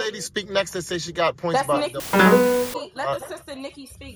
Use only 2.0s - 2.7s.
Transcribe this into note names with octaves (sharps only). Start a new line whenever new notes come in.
G3
F#3
G#3
B3